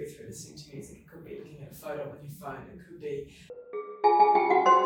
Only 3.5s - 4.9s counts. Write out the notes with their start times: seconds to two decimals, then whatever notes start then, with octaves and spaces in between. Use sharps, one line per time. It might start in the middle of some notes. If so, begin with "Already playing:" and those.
Already playing: B4
3.73 G#4
4.04 F4 G#4 G#5
4.20 G#4 G#5
4.35 F4 G4 G5
4.50 F#4 F#5
4.66 A#4 C5 C6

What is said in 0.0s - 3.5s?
through listening to music, it could be looking at a photo on your phone, it could be